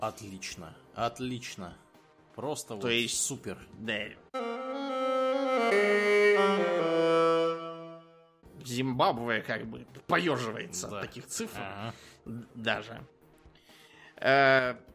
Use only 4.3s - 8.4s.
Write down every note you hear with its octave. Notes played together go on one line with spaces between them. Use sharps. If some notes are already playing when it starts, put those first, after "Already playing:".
C4
A#3
C4
C#4
C4
C#4
C4
A#3
G#3
G3
F3
E3